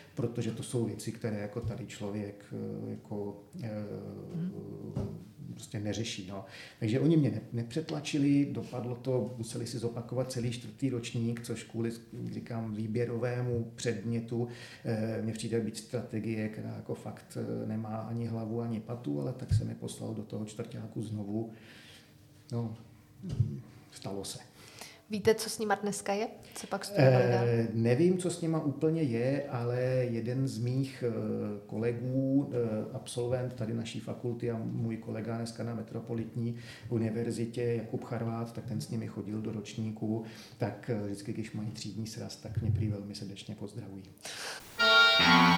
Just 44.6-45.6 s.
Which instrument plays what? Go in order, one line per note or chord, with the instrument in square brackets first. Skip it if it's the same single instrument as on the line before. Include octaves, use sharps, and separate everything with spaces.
[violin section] A3 G5 C#6 [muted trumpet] A#4 [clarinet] F6
[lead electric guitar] F2 [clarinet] B3 [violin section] G5 B5 C#6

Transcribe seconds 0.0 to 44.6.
protože to jsou věci, které jako tady člověk jako prostě neřeší. No. Takže oni mě nepřetlačili, dopadlo to museli si zopakovat celý čtvrtý ročník, což kvůli, říkám, výběrovému předmětu eh, mě přijde být strategie, která jako fakt eh, nemá ani hlavu, ani patu, ale tak se mi poslal do toho čtvrtáku znovu. No, stalo se. Víte, co s nima dneska je? Co pak e, Nevím, co s nima úplně je, ale jeden z mých eh, kolegů, eh, absolvent tady naší fakulty a můj kolega dneska na Metropolitní univerzitě, Jakub Charvát, tak ten s nimi chodil do ročníku, tak vždycky, když mají třídní sraz, tak mě prý velmi srdečně pozdravují